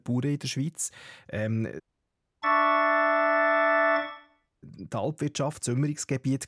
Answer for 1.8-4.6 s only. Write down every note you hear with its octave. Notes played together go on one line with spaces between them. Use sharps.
D4 E5 C#6 A6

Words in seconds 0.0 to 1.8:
Bauern in der Schweiz. Ähm,